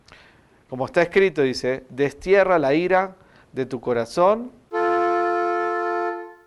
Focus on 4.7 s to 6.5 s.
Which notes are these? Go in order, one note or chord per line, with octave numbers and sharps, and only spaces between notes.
F4 A4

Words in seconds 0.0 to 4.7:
Como está escrito, dice, destierra la ira de tu corazón